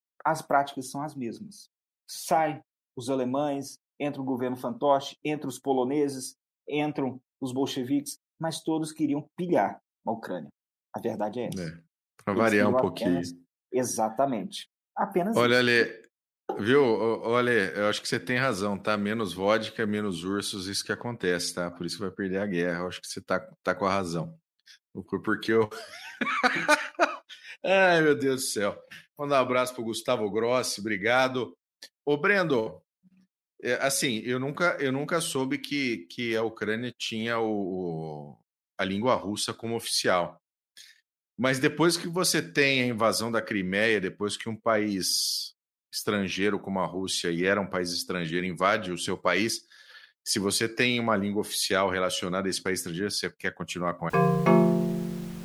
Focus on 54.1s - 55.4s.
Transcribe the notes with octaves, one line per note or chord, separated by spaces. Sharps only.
D3 F3 G4 F5
F3 A3 F4 G4 G#5 A#5